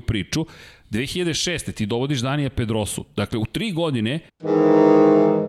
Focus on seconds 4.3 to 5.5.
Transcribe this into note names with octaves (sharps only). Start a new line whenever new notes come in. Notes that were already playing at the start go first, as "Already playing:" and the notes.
G#2 D#3 E3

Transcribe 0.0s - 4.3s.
priču. 2006. ti dovodiš Danija Pedrosu. Dakle, u tri godine